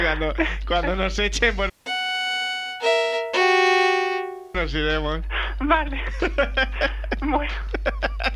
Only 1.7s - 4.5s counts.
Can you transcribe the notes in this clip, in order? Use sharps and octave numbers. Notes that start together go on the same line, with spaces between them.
F#5
A#4 E5
F#4 G4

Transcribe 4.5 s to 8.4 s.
nos iremos. Vale. Bueno.